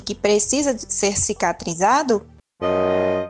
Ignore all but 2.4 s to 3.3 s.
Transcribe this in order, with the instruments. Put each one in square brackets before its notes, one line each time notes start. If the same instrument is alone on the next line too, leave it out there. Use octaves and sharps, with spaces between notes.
[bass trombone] F#2 [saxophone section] F3 D#5